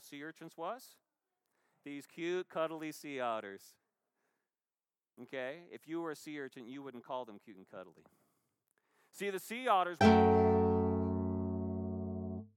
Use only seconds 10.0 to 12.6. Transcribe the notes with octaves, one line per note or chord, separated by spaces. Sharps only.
F#2 F3 A3 E5 G5